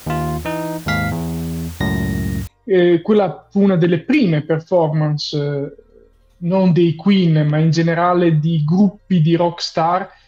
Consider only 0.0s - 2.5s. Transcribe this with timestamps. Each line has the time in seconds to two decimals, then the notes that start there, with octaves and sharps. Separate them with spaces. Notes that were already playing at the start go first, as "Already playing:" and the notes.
0.06 D#2 F4
0.45 E3 D#4
0.87 D#2 G#2 F5 B6
1.12 E2
1.80 C#2 F#2 A2 A#6